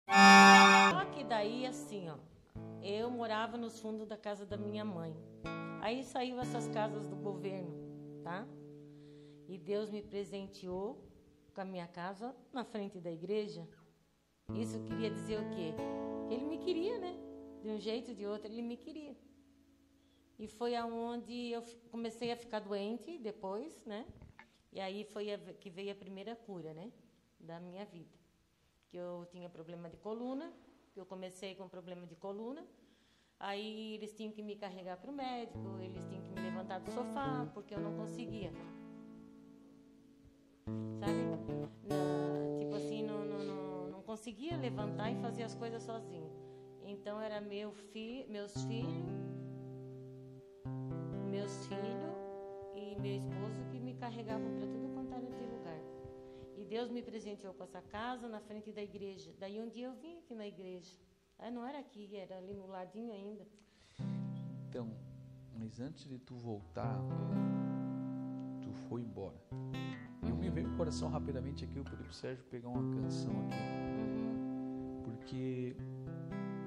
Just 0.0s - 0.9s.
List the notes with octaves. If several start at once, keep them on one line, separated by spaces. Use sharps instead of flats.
G3 G5 A5 C#6 D#6 F6